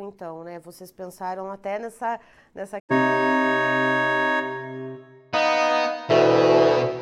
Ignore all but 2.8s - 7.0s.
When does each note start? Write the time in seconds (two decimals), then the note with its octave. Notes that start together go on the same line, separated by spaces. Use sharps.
2.90 C3 D#4 C#5
5.33 B3 D#4 F5
6.10 D2 B2 E3 F#4 E5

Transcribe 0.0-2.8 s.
então, né, vocês pensaram até nessa, nessa